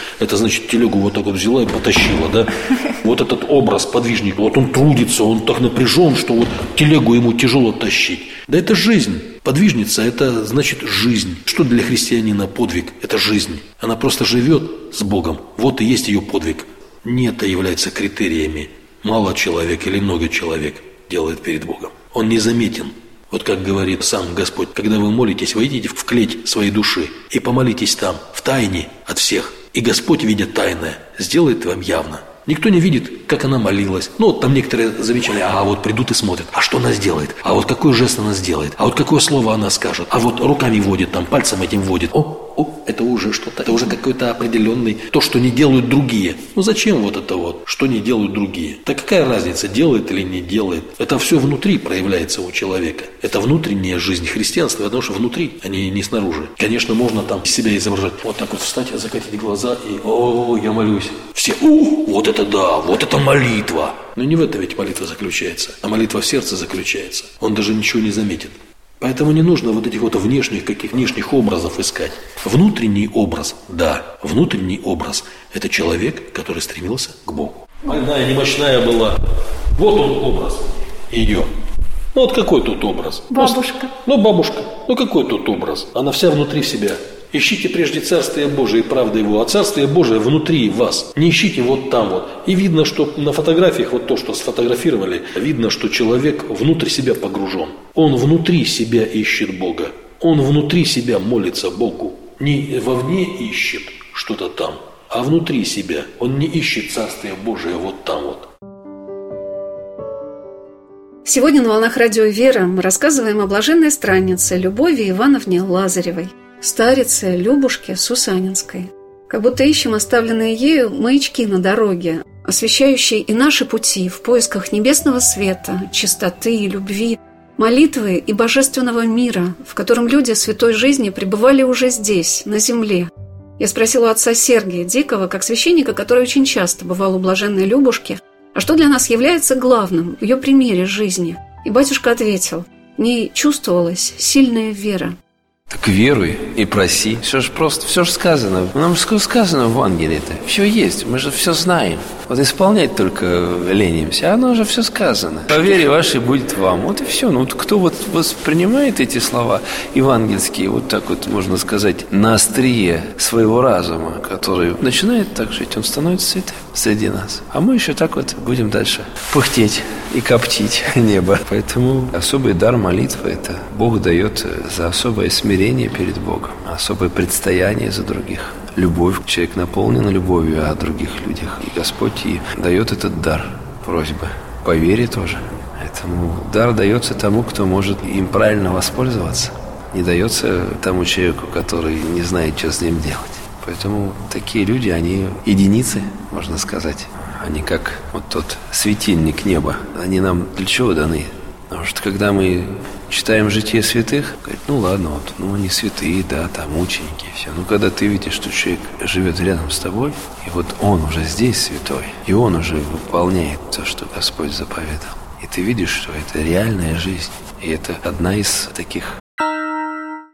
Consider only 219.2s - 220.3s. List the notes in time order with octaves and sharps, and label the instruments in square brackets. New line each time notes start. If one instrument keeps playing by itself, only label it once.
[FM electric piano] D#4 A#5 E6 F6 G6 B6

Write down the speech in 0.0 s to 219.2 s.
Это значит телегу вот так вот взяла и потащила, да? Вот этот образ подвижника, вот он трудится, он так напряжен, что вот телегу ему тяжело тащить. Да это жизнь. Подвижница– это значит жизнь. Что для христианина подвиг? Это жизнь. Она просто живет с Богом. Вот и есть ее подвиг. Не это является критериями. Мало человек или много человек делает перед Богом. Он незаметен. Вот как говорит сам Господь, когда вы молитесь, войдите в клеть своей души и помолитесь там, в тайне от всех. И Господь, видя тайное, сделает вам явно. Никто не видит, как она молилась. Ну, вот там некоторые замечали, а вот придут и смотрят, а что она сделает, а вот какой жест она сделает, а вот какое слово она скажет, а вот руками водит, там пальцем этим водит. О, о, это уже что-то, это уже какой-то определенный, то, что не делают другие. Ну, зачем вот это вот, что не делают другие? Так какая разница, делает или не делает? Это все внутри проявляется у человека. Это внутренняя жизнь христианства, потому что внутри, а не, не снаружи. Конечно, можно там себя изображать. Вот так вот встать, закатить глаза и, о, я молюсь. Все, у, вот это да, вот это молитва. Но не в этом ведь молитва заключается, а молитва в сердце заключается. Он даже ничего не заметит. Поэтому не нужно вот этих вот внешних, каких внешних образов искать. Внутренний образ, да, внутренний образ– это человек, который стремился к Богу. Больная, немощная была. Вот он образ ее. Ну вот какой тут образ? Бабушка. Ну, бабушка. Ну какой тут образ? Она вся внутри себя. Ищите прежде Царствие Божие и правды Его, а Царствие Божие внутри вас. Не ищите вот там вот. И видно, что на фотографиях, вот то, что сфотографировали, видно, что человек внутрь себя погружен. Он внутри себя ищет Бога. Он внутри себя молится Богу. Не вовне ищет что-то там, а внутри себя. Он не ищет Царствие Божие вот там вот. Сегодня на «Волнах радио Вера» мы рассказываем о блаженной страннице Любови Ивановне Лазаревой, старице Любушке Сусанинской. Как будто ищем оставленные ею маячки на дороге, освещающие и наши пути в поисках небесного света, чистоты и любви, молитвы и божественного мира, в котором люди святой жизни пребывали уже здесь, на земле. Я спросила отца Сергия Дикого, как священника, который очень часто бывал у блаженной Любушки, а что для нас является главным в ее примере жизни? И батюшка ответил, в ней чувствовалась сильная вера. Так веруй и проси. Все же просто, все же сказано. Нам же сказано в Евангелии-то. Все есть, мы же все знаем. Вот исполнять только ленимся, оно же все сказано. По вере вашей будет вам. Вот и все. Ну вот кто вот воспринимает эти слова евангельские, вот так вот, можно сказать, на острие своего разума, который начинает так жить, он становится святым среди нас. А мы еще так вот будем дальше пыхтеть и коптить небо. Поэтому особый дар молитвы– это Бог дает за особое смирение перед Богом, особое предстояние за других– любовь. Человек наполнен любовью о других людях. И Господь и дает этот дар просьбы. По вере тоже. Поэтому дар дается тому, кто может им правильно воспользоваться. Не дается тому человеку, который не знает, что с ним делать. Поэтому такие люди, они единицы, можно сказать. Они как вот тот светильник неба. Они нам для чего даны? Потому что когда мы читаем житие святых, говорит, ну ладно, вот, ну они святые, да, там ученики, все. Но когда ты видишь, что человек живет рядом с тобой, и вот он уже здесь святой, и он уже выполняет то, что Господь заповедал. И ты видишь, что это реальная жизнь. И это одна из таких